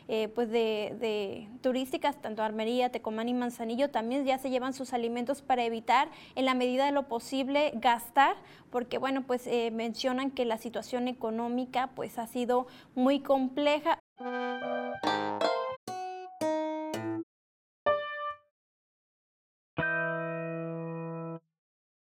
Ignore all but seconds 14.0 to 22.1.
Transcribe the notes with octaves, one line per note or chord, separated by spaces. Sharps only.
B3 G5
B3 D5 D#5 F5
G#2 D#3 G4 G5 A5 A#5
A#4 C5 E5 F5 C6
F#4
D#4
A2
D5
E3 E4 D#5 G6